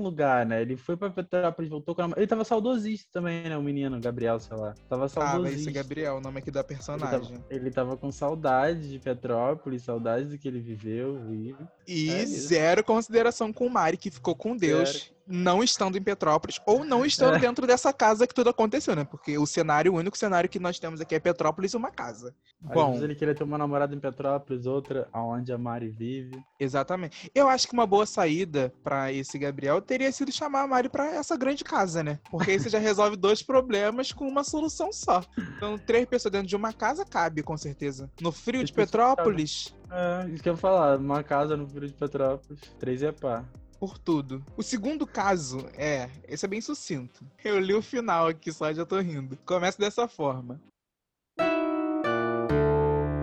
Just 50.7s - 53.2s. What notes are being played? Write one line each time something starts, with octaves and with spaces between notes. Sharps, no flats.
D#4 E4 F#4 E5
A#2 D5 F#6
D2 A4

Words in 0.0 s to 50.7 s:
lugar, né? Ele foi pra Petrópolis, voltou com a... Ele tava saudosista também, né? O menino, Gabriel, sei lá. Tava Ah, é. Gabriel, o nome aqui da ele, personagem. tava, ele tava com saudade de Petrópolis, saudade do que ele viveu, vive. E É zero consideração com o Mari, que ficou com Deus, não estando em Petrópolis, ou não estando É. dentro dessa casa que tudo aconteceu, né? Porque o cenário, o único cenário que nós temos aqui é Petrópolis e uma casa. Às Bom, vezes ele queria ter uma namorada em Petrópolis, outra aonde a Mari vive. exatamente. Eu acho que uma boa saída pra esse Gabriel teria sido chamar a Mari pra essa grande casa, né? Porque aí você já resolve dois problemas com uma solução só. Então, três pessoas dentro de uma casa cabe, com certeza. No frio de Petrópolis, É, isso que eu ia falar, uma casa no Frio de Petrópolis, três é pá. Por tudo. O segundo caso é, esse é bem sucinto. Eu li o final aqui só, já tô rindo. Começa dessa forma.